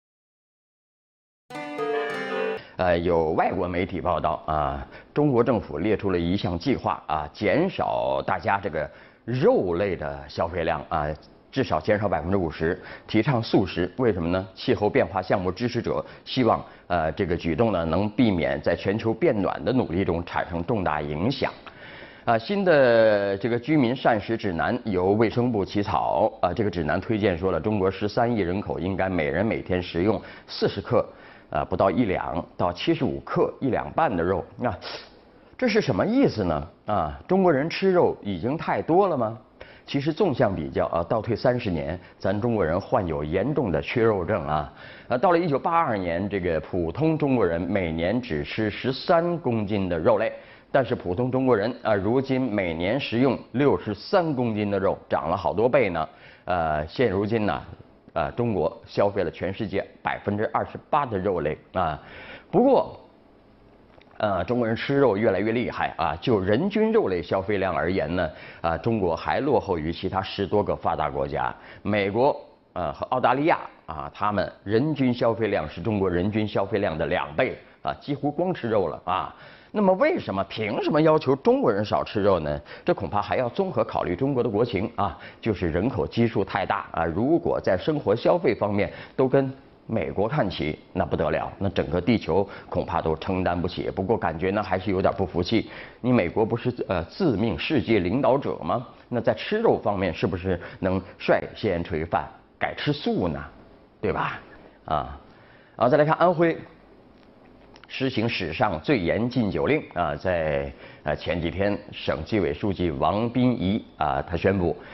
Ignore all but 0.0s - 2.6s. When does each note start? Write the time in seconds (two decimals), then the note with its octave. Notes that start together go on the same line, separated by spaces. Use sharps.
1.50 B3 D4
1.78 A#3 A4
1.93 G#3 D5
2.10 G3 C4
2.29 G2 D3 B3 G4 A4 C5